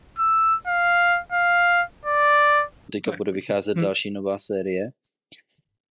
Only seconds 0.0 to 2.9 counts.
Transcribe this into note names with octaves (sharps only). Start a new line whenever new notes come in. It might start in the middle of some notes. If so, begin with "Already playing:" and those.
E6
F5
F5
D5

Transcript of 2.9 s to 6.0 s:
teďka bude vycházet hm. další nová série.